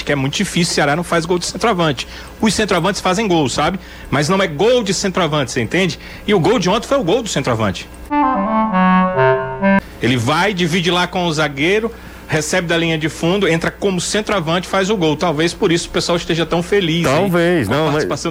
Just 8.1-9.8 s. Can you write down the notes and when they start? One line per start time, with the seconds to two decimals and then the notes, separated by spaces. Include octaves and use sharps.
8.11 D4
8.23 C4
8.35 G3
8.46 A3
8.69 F#3
9.16 C3
9.62 G3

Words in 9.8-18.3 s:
Ele vai, divide lá com o zagueiro, recebe da linha de fundo, entra como centroavante, faz o gol. Talvez por isso o pessoal esteja tão feliz. aí Talvez, com a não, mas- participação